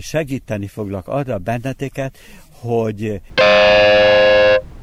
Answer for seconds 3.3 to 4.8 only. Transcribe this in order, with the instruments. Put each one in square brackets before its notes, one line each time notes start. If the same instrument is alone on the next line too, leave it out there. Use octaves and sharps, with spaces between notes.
[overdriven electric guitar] C5 D#5